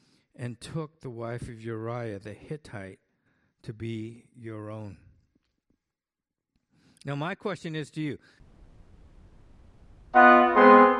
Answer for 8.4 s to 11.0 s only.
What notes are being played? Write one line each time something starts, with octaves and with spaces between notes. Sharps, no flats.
B3 F4 D#5 F#5
G#3 B3 C4 G#4 C6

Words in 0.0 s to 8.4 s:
and took the wife of Uriah the Hittite to be your own. Now, my question is to you